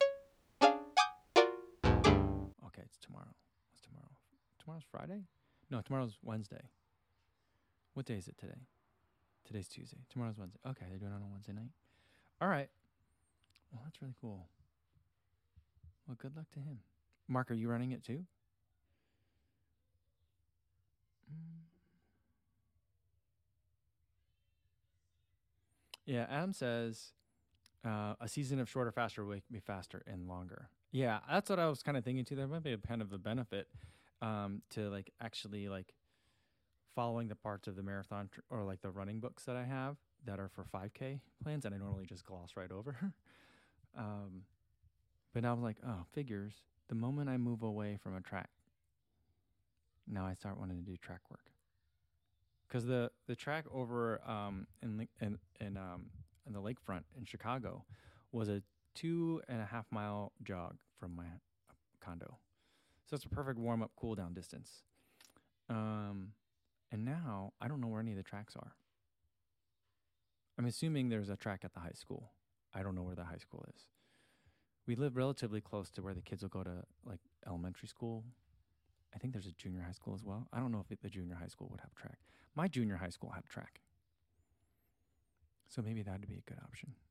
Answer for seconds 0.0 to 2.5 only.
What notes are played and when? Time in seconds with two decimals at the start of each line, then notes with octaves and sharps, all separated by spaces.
0.01 C#5
0.61 C#4 D4 G#4 F5
0.97 F#5 G#5 D6 D#6 G6
1.36 F4 F#4 A#4 D5
1.84 B1 E2 G#2 B2
2.04 C#2 G2 D3 A3 G#4 D6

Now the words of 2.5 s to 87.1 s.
Okay, it's tomorrow. What's tomorrow? Tomorrow's Friday? No, tomorrow's Wednesday. What day is it today? Today's Tuesday. Tomorrow's Wednesday. Okay, they're doing it on a Wednesday night. All right. Well, that's really cool. Well, good luck to him. Mark, are you running it too? Mm. Yeah, Adam says uh, a season of shorter, faster will make me faster and longer. Yeah, that's what I was kind of thinking too. There might be a kind of a benefit um, to like actually like following the parts of the marathon tr- or like the running books that I have that are for 5K plans, and I normally just gloss right over. um, but now I'm like, oh, figures. The moment I move away from a track, now I start wanting to do track work because the the track over um, in in in, um, in the lakefront in Chicago was a two and a half mile jog from my condo, so it's a perfect warm up, cool down distance. Um, and now I don't know where any of the tracks are. I'm assuming there's a track at the high school. I don't know where the high school is. We live relatively close to where the kids will go to like elementary school I think there's a junior high school as well. I don't know if it, the junior high school would have track. My junior high school had track. So maybe that would be a good option.